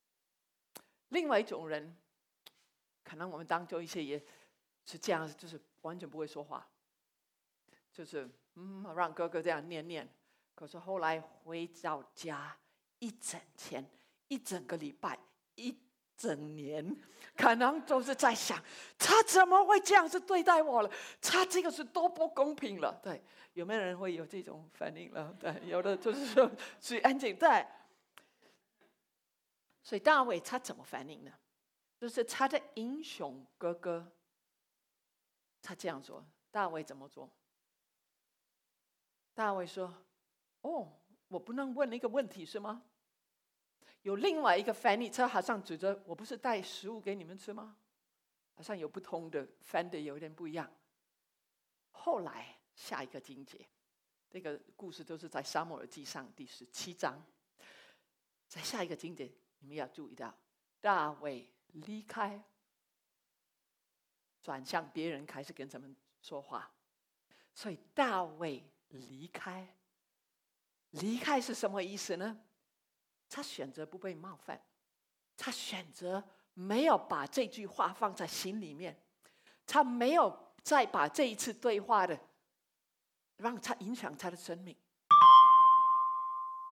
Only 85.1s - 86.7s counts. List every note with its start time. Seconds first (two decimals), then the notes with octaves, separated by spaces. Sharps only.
85.11 D6
85.21 C6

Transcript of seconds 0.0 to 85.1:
另外一种人，可能我们当中一些也是这样，就是完全不会说话，就是嗯，让哥哥这样念念。可是后来回到家，一整天、一整个礼拜、一整年，可能都是在想，他怎么会这样子对待我了？他这个是多不公平了。对，有没有人会有这种反应了？对，有的就是说，所以安静。对，所以大卫他怎么反应呢？就是他的英雄哥哥，他这样做。大卫怎么做？大卫说。哦，我不能问一个问题是吗？有另外一个翻译，他好像指着我不是带食物给你们吃吗？好像有不同的翻的，有点不一样。后来下一个经节，这个故事都是在沙漠耳记上第十七章。在下一个经节，你们要注意到，大卫离开，转向别人，开始跟他们说话。所以大卫离开。离开是什么意思呢？他选择不被冒犯，他选择没有把这句话放在心里面，他没有再把这一次对话的让他影响他的生命，